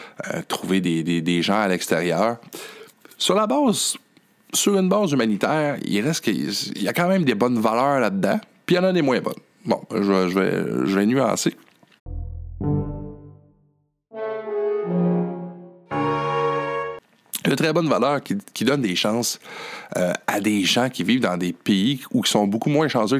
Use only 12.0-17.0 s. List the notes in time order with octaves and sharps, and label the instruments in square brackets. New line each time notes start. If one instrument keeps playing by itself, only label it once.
[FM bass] E1
[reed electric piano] G2 D3
[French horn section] C#3 A3
A3 F#4 G#4
[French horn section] D#2 C#3 [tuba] F3
[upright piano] D2 [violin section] A#4 [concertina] C#5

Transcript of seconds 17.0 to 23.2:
de très bonne valeur qui, qui donne des chances euh, à des gens qui vivent dans des pays où qui sont beaucoup moins chanceux